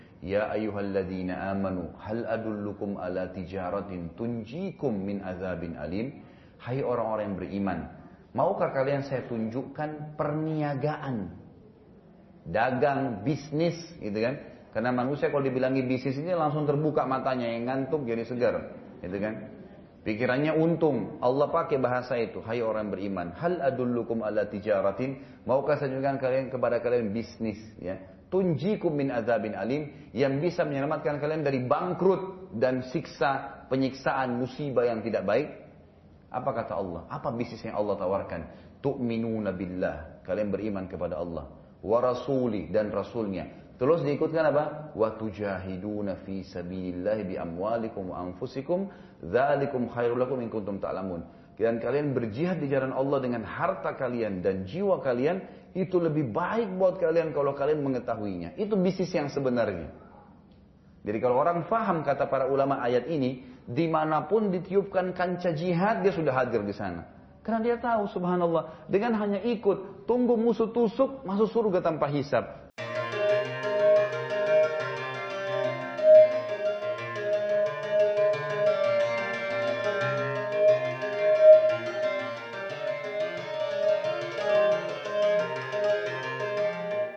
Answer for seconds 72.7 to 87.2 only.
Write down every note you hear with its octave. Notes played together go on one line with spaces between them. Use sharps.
A#2 D#4
A#2 F4
G#3 G4
C3 A#4
C3
G#3 A#4
D#3
C3 G#4
C3 A#4
G#3 A#4
D#3 A#4
G3 A#4
C3 A#4
C3 G4
G3 F4
G3 G4
C3
D#4
C3 F4
G3
G#3 D#4
A#2 C4
A#2 D#4
G#3 G4
G#3 F4
A#2
A#2
G#3
G#3
D3
D3
G#3
G#3
D3
D3
G#3
G3 D4
A#2 A#3
A#2 A#3
G3 A#3
G3 A#3
A#2 C4
F4
A#2 D#4
G3 G#4
C3 G#4
C3
G#3
D#3
C3 F4
C3
G4
G#3
F4
D#3
G3 D#4
A#2 F4
A#2 F4
G3 D#4
G3 C4
A#2 D4
A#2 A#4
G3 G4
D3 D#4
D3 C4
G#3 C4
F3 D4
D3 D#4
D3
D4
G#3
D#4
F3
D3 F4
D3
A#4
G#3 G#4
G4
F3
D3 A#4
D3 C5
G#3 C5
F3 G#4
C3 A#4
C3
G#4
G#3
G#4
F3
C3 C5
C3 A#4
G#3 C5
F3 G4
G#3
A#2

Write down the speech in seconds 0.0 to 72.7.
Ya ayyuhalladzina amanu hal adullukum ala tijaratin tunjikum min azabin alim. Hai orang-orang yang beriman Maukah kalian saya tunjukkan perniagaan Dagang, bisnis gitu kan Karena manusia kalau dibilangi bisnis ini langsung terbuka matanya Yang ngantuk jadi segar gitu kan Pikirannya untung. Allah pakai bahasa itu. Hai orang beriman. Hal adullukum ala tijaratin. Maukah saya tunjukkan kalian kepada kalian bisnis. Ya. Tunjikum min azabin alim. Yang bisa menyelamatkan kalian dari bangkrut. Dan siksa, penyiksaan, musibah yang tidak baik. Apa kata Allah? Apa bisnis yang Allah tawarkan? Tu'minuna billah. Kalian beriman kepada Allah. Wa rasuli dan rasulnya. Terus diikutkan apa? Wa tujahiduna fi sabilillah bi amwalikum wa anfusikum dzalikum khairul lakum in kuntum ta'lamun. Dan kalian berjihad di jalan Allah dengan harta kalian dan jiwa kalian itu lebih baik buat kalian kalau kalian mengetahuinya. Itu bisnis yang sebenarnya. Jadi kalau orang faham kata para ulama ayat ini, di mana pun ditiupkan kancah jihad dia sudah hadir di sana. Karena dia tahu subhanallah dengan hanya ikut tunggu musuh tusuk masuk surga tanpa hisap.